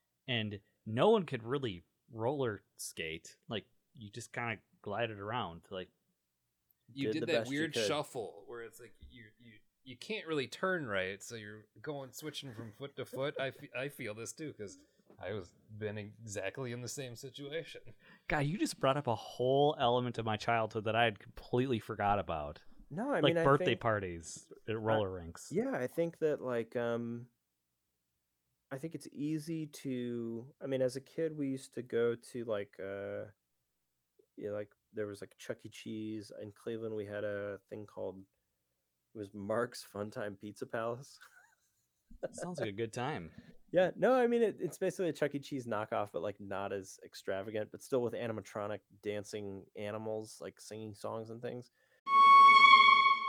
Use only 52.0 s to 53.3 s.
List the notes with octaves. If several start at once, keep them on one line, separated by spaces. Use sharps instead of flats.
C#6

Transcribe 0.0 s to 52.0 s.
and no one could really roller skate. Like you just kind of glided around. Like you Did did, that weird shuffle where it's like you you you can't really turn right, so you're going switching from foot to foot. I fe- I feel this too because I was been exactly in the same situation. God, you just brought up a whole element of my childhood that I had completely forgot about. No, I like mean, I birthday think- parties at roller rinks. Yeah, I think that like um I think it's easy to I mean as a kid we used to go to like uh yeah, like there was like Chuck E. Cheese in Cleveland we had a thing called it was Mark's Funtime Pizza Palace. Sounds like a good time. Yeah, no, I mean it, it's basically a Chuck E. Cheese knockoff, but like not as extravagant, but still with animatronic dancing animals, like singing songs and things.